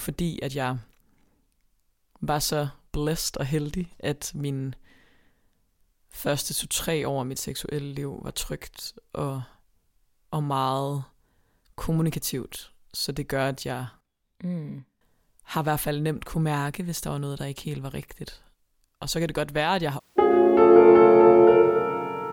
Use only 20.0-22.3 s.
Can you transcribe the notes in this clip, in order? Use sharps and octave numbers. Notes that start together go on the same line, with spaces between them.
A3 C#4 F4 G#4
A4
A#4
A4
A4
A#4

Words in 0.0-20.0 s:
fordi at jeg var så blessed og heldig, at min første to-tre år af mit seksuelle liv var trygt og, og meget kommunikativt. Så det gør, at jeg Mm. har i hvert fald nemt kunne mærke, hvis der var noget, der ikke helt var rigtigt. Og så kan det godt være, at jeg har